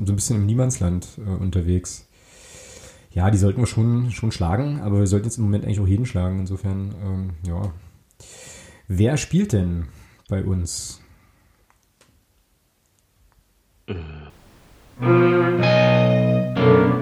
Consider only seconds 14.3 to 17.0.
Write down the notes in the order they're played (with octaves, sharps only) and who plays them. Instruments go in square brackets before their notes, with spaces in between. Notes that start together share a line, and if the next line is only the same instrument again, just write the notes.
[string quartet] B2 F3
[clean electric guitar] B1 G#5 [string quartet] D#5
[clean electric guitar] F#2 A#3 [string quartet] B2 D3 A3